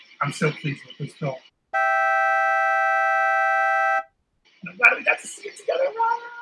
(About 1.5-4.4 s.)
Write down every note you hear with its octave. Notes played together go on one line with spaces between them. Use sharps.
E5 G5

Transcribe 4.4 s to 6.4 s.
And I'm glad we got to see it together.